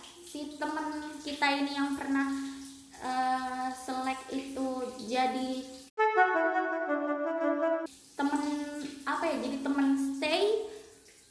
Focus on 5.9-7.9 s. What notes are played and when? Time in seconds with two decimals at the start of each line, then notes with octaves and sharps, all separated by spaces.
5.99 A4
6.17 F#4
6.35 E4
6.53 F#4
6.71 E4
6.88 D4
7.06 D4
7.25 E4
7.39 E4
7.43 D4
7.62 E4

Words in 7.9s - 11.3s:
temen apa ya jadi temen stay